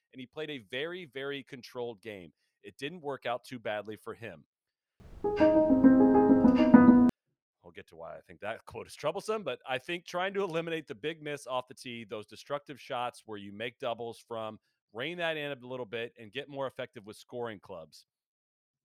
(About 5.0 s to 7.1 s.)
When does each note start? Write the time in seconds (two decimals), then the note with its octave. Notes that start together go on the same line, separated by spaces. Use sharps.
5.24 G#4
5.40 D#4
5.55 D#4
5.70 C4
5.84 C4
6.00 G#4
6.14 G#4
6.29 C4
6.44 B3
6.58 D#4
6.74 B3
6.88 B3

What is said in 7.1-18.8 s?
I'll get to why I think that quote is troublesome, but I think trying to eliminate the big miss off the tee, those destructive shots where you make doubles from, rein that in a little bit, and get more effective with scoring clubs.